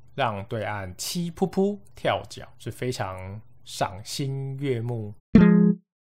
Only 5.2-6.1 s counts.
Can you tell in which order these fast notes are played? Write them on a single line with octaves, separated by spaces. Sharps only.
A3 F3 G#3